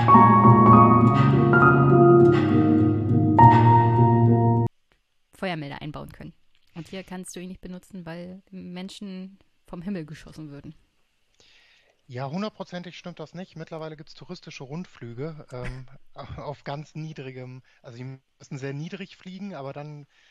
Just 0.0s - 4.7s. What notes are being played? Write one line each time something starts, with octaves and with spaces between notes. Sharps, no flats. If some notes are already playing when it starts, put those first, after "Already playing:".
Already playing: A#2 G#5
C#6
G#3 A#5
A#2 C#6
C#6
G#3 D#6
C#3
F3 A#3
F6
C#3 D#6
F3 A#3
G#2
D#3 A#3
G#2
D#3 A#3
A#2 A#5
A#3
A#2
A#3